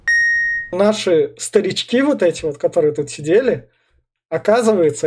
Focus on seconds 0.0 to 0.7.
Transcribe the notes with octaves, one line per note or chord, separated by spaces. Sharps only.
A#6